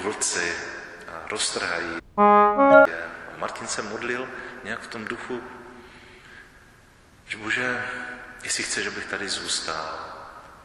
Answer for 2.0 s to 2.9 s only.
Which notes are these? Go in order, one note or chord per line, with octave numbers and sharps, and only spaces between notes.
G#3
C#4
D#5 C#6 F6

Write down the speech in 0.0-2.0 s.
vlci a roztrhají